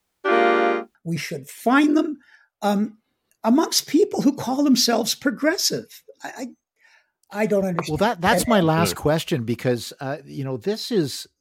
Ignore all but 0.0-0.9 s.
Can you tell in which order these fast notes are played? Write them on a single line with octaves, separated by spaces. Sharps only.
D4 G4 F4 A#3 G#3